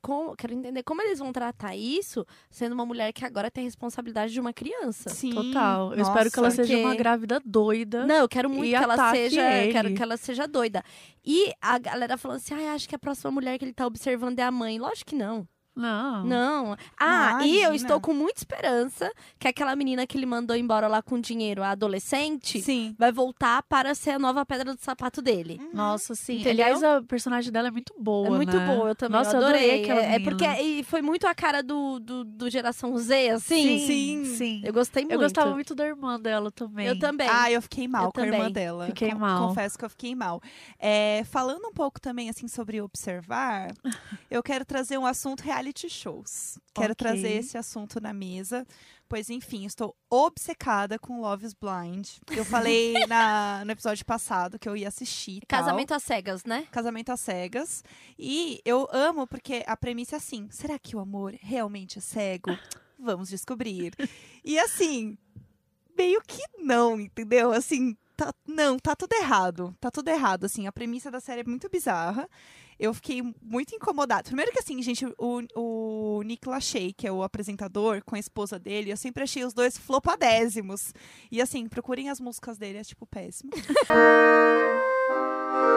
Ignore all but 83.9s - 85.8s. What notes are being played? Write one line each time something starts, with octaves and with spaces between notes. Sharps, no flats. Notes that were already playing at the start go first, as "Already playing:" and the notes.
Already playing: A#3 D#4 D#5
C5
C4 D#4 G4
C5
A#4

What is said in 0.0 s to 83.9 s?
com- quero entender como eles vão tratar isso, sendo uma mulher que agora tem a responsabilidade de uma criança. Sim, Total. Eu nossa. espero que ela seja porque- uma grávida doida. Não, eu quero muito que ela seja. ele. Quero que ela seja doida. E a galera falando assim: ah, acho que a próxima mulher que ele tá observando é a mãe. Lógico que não. Não. Não. Ah, Não, e eu estou com muita esperança que aquela menina que ele mandou embora lá com dinheiro, a adolescente, Sim. vai voltar para ser a nova pedra do sapato dele. Nossa, sim. Entendeu? Aliás, a personagem dela é muito boa. É muito né? boa, eu também Nossa, eu adorei. aquela é, é porque e foi muito a cara do, do, do geração Z, assim. Sim. sim. Eu gostei muito. Eu gostava muito da irmã dela também. Eu também. Ah, eu fiquei mal Eu com a irmã também. dela. Fiquei Com- mal. Confesso que eu fiquei mal. É, falando um pouco também assim sobre observar, eu quero trazer um assunto reality shows. Quero Ok. trazer esse assunto na mesa, pois enfim, estou obcecada com Love is Blind. Eu falei na, no episódio passado que eu ia assistir. Casamento às cegas, né? Casamento às cegas. E eu amo porque a premissa é assim: será que o amor realmente é cego? Vamos descobrir. e assim, meio que não, entendeu? Assim, tá, não, tá tudo errado. Tá tudo errado, assim. A premissa da série é muito bizarra. Eu fiquei muito incomodada. Primeiro que assim, gente, o, o Nick Lachey, que é o apresentador, com a esposa dele, eu sempre achei os dois flopadésimos. E assim, procurem as músicas dele, é tipo péssimo.